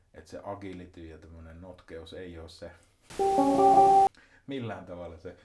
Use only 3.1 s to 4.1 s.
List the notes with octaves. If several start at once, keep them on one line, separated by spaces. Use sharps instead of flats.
G4
C#4
G4
G4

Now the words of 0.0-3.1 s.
Että se agility ja tämmöinen notkeus ei ole se